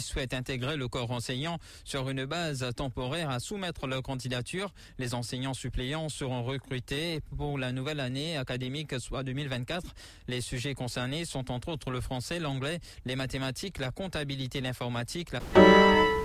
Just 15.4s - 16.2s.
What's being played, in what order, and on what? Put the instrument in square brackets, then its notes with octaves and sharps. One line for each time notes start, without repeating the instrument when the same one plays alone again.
[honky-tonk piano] F#3 D#4 [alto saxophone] G3 [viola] A4 B5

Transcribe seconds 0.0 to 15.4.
souhaite intégrer le corps enseignant sur une base temporaire à soumettre leur candidature. Les enseignants suppléants seront recrutés pour la nouvelle année académique, soit 2024. Les sujets concernés sont entre autres le français, l'anglais, les mathématiques, la comptabilité, l'informatique, la